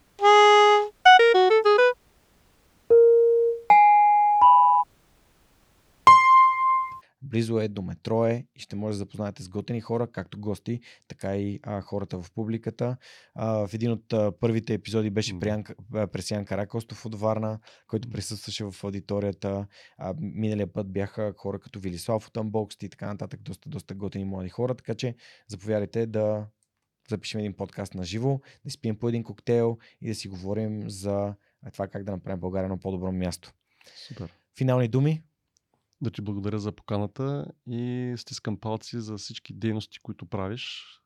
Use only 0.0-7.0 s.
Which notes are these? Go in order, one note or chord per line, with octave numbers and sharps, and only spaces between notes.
G#4
F#5
A#4
F#4
A4
G#4
B4
A#4
G#5 C7
B5
C6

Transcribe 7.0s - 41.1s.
Близо е до метро е и ще може да запознаете с готени хора, както гости, така и а, хората в публиката. А, в един от а, първите епизоди беше mm. Пресян Каракостов от Варна, който присъстваше в аудиторията. А, миналия път бяха хора като Вилислав от Unboxed и така нататък. Доста, доста готини млади хора, така че заповядайте да запишем един подкаст на живо, да спием по един коктейл и да си говорим за това как да направим България едно по-добро място. Супер. Финални думи? Да ти благодаря за поканата и стискам палци за всички дейности, които правиш.